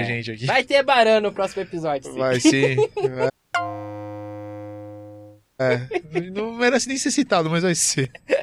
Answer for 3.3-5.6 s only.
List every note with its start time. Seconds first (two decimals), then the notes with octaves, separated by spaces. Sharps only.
3.54 G#2 F5 C6